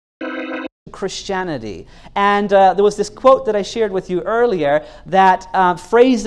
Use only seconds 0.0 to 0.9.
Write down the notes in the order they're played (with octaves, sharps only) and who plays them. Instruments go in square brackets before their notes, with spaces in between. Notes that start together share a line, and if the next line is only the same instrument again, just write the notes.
[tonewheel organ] C4 D#4 E4 B4 C5 F#5